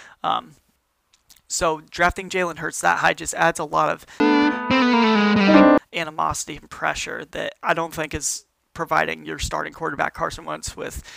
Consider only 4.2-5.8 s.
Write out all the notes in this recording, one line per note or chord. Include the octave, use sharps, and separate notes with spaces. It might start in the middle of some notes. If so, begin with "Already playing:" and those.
Already playing: A3 B3 D4
C4
B3
A#3
A3
G#3
G#3
G3
D#4
C4 D4